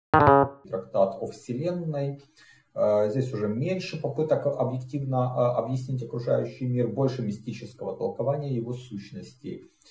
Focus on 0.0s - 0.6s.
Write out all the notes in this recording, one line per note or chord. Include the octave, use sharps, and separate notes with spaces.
D#3
D3
C#3